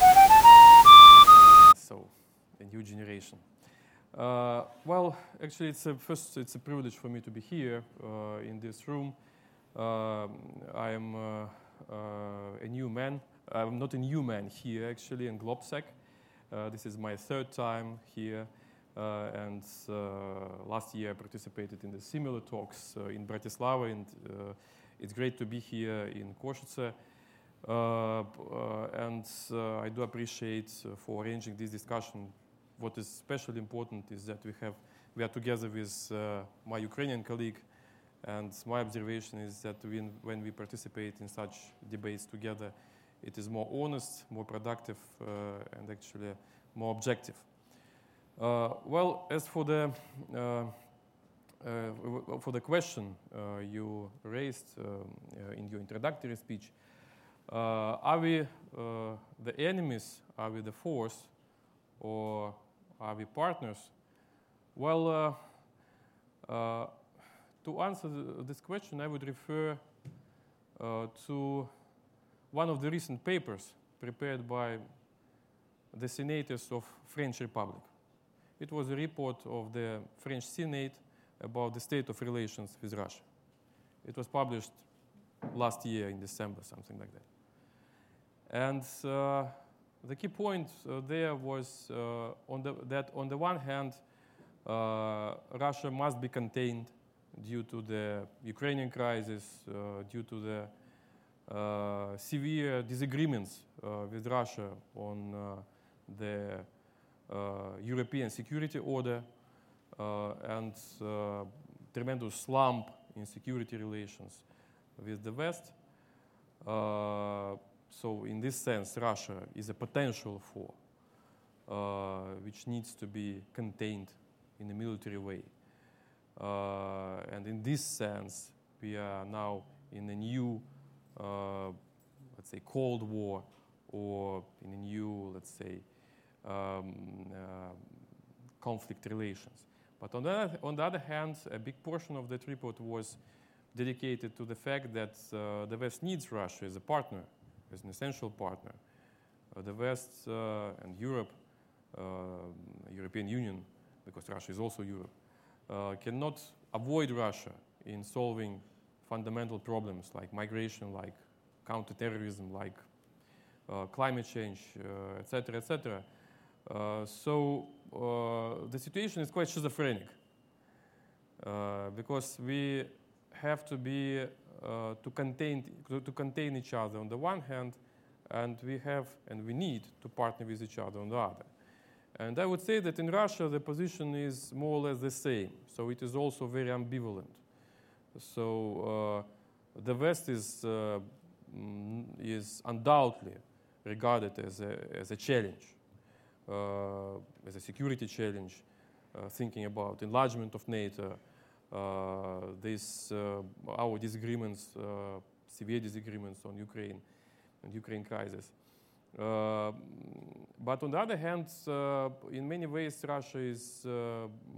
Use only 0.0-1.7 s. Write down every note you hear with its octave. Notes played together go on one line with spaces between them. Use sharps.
F#5
G5
A5
A#5
D6
D#6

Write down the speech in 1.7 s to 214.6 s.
so, a new generation. well, actually, it's a, first, it's a privilege for me to be here in this room. Um, I am uh, a new man. I'm not a new man here, actually, in Globsec. Uh, this is my third time here. Uh, and last year I participated in the similar talks in Bratislava, and it's great to be here in Košice. Uh, uh, and uh, I do appreciate for arranging this discussion. What is especially important is that we have we are together with my Ukrainian colleague and my observation is that when, when we participate in such debates together, it is more honest, more productive, uh, and actually more objective. Uh, well, as for the uh, uh for the question uh, you raised um, uh, in your introductory speech, are we the enemies? Are we the force, or are we partners? Well to answer this question, I would refer uh, to one of the recent papers prepared by the senators of French Republic. It was a report of the French Senate about the state of relations with Russia. It was published last year in December, something like that. And uh, the key point uh, there was uh, on the, that on the one hand, uh, Russia must be contained due to the Ukrainian crisis, uh, due to the uh, severe disagreements uh, with Russia on the European security order and tremendous slump in security relations with the West. so, in this sense, Russia is a potential foe which needs to be contained in a military way. Uh, and in this sense, we are now in a new, uh, let's say, Cold War, or in a new, let's say, um, uh, conflict relations. But on the, on the other hand, a big portion of that report was dedicated to the fact that uh, the West needs Russia as a partner, as an essential partner. Uh, the West uh, and Europe, European Union, because Russia is also Europe, cannot avoid Russia in solving fundamental problems like migration, like counterterrorism, like uh, climate change, etc., uh, etc. Uh, so uh, the situation is quite schizophrenic because we have to be to contain to contain each other on the one hand, and we have and we need to partner with each other on the other. And I would say that in Russia, the position is more or less the same. So it is also very ambivalent. So uh, the West is, uh, mm, is undoubtedly regarded as a, as a challenge, uh, as a security challenge, uh, thinking about enlargement of NATO, uh, this, uh, our disagreements, severe disagreements on Ukraine and Ukraine crisis. Uh, but on the other hand, uh, in many ways, Russia is, uh,